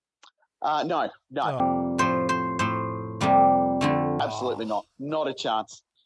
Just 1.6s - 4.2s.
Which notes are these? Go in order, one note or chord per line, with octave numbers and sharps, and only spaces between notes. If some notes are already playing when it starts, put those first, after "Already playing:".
Already playing: F2 C3 G3 A#3
A2 F3 A3 C5
C5
A2 A3 C5
F2 C3 G3 A#3
F2 D3 A3